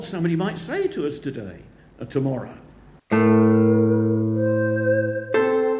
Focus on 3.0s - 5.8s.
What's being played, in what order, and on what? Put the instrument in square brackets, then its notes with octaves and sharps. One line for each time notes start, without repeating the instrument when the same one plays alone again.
[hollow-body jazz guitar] A2 A3 [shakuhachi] A#4
[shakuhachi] C5
[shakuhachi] C4 [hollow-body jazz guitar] A4 C5